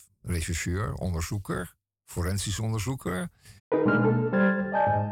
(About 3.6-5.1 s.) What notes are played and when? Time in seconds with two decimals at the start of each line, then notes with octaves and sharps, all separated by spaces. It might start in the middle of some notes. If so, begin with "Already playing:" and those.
3.72 D#4 G#4 A#4 B4
3.85 B2 G#3 A#3 D4 F6
4.05 A4
4.33 G3 C5 F6 G#6 A6
4.72 D5 D#5 G#5 A5 G6
4.87 G#2